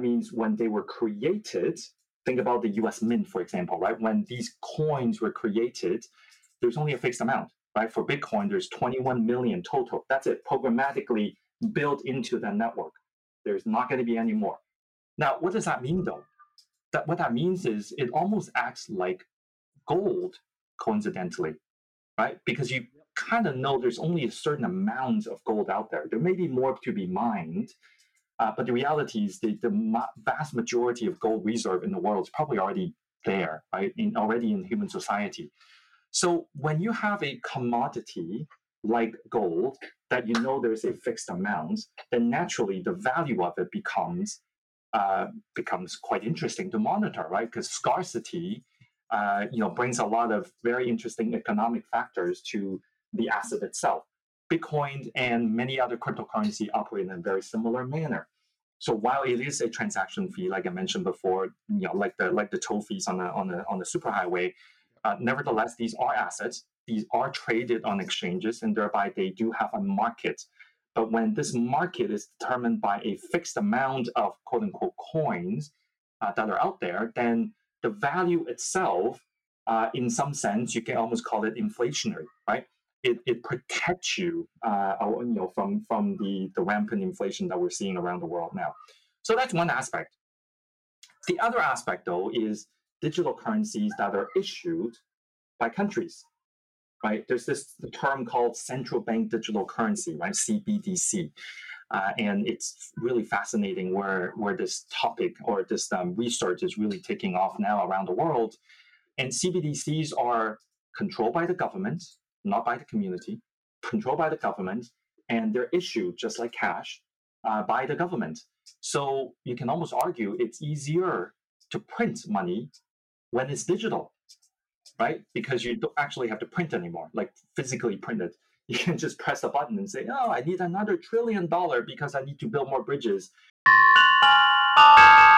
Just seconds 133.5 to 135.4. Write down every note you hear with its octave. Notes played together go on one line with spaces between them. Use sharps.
C6 C#6 A6 A#6
F#6 F7 F#7
G#5 F6 F#7
A5 D6 D#6 F#6 F7
D#6 F6 G6 G#6 C#7 E7
E7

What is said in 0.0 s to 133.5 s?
means when they were created, think about the US Mint, for example, right? When these coins were created, there's only a fixed amount, right? For Bitcoin, there's 21 million total. That's it, programmatically built into the network. There's not going to be any more. Now, what does that mean though? That what that means is it almost acts like gold, coincidentally right? Because you kind of know there's only a certain amount of gold out there. There may be more to be mined, uh, but the reality is the, the vast majority of gold reserve in the world is probably already there, right? In, already in human society. So when you have a commodity like gold that you know there's a fixed amount, then naturally the value of it becomes uh, becomes quite interesting to monitor, right? Because scarcity uh, you know, brings a lot of very interesting economic factors to the asset itself. Bitcoin and many other cryptocurrency operate in a very similar manner. So while it is a transaction fee, like I mentioned before, you know, like the like the toll fees on the on the on the superhighway, Uh, nevertheless, these are assets. These are traded on exchanges, and thereby they do have a market. But when this market is determined by a fixed amount of quote unquote coins uh, that are out there, then the value itself, uh, in some sense, you can almost call it inflationary, right? It, it protects you, uh, you know, from from the the rampant inflation that we're seeing around the world now. So that's one aspect. The other aspect, though, is digital currencies that are issued by countries. Right? There's this term called central bank digital currency, right? CBDC. Uh, and it's really fascinating where where this topic or this um, research is really taking off now around the world. And CBDCs are controlled by the government, not by the community, controlled by the government, and they're issued just like cash uh, by the government. So you can almost argue it's easier to print money when it's digital, right? Because you don't actually have to print anymore, like physically print it. You can just press a button and say, "Oh, I need another trillion dollar because I need to build more bridges."